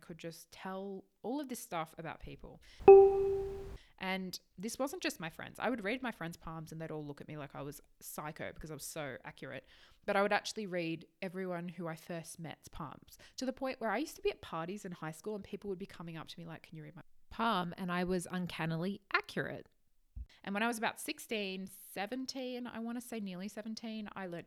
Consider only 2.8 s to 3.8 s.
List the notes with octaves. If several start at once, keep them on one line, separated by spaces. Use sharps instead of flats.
G4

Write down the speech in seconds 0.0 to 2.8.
could just tell all of this stuff about people.